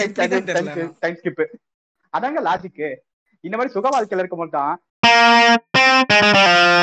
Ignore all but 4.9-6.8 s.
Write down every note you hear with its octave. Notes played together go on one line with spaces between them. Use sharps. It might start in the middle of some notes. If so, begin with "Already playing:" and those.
A#3
C4
G#3
G#3
G3
F3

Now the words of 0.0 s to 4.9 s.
டைம் ஸ்கிப் அதாங்க லாஜிக் இந்த மாதிரி சுக வாழ்க்கையில இருக்கும்போது தான்